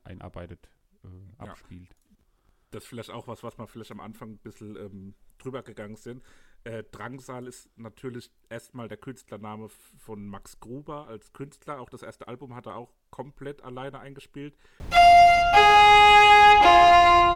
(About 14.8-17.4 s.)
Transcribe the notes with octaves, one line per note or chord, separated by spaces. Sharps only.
F5
G#4
F4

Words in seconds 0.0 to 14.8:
einarbeitet, äh, Ja. abspielt. Das ist vielleicht auch was, was wir vielleicht am Anfang ein bisschen ähm, drüber gegangen sind. Äh, Drangsal ist natürlich erstmal der Künstlername von Max Gruber als Künstler. Auch das erste Album hat er auch komplett alleine eingespielt.